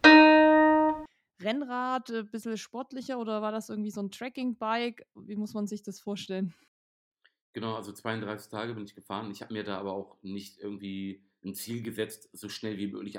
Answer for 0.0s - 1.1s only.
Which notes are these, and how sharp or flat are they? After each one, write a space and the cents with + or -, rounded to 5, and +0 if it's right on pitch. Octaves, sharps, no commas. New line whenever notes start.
D#4 -5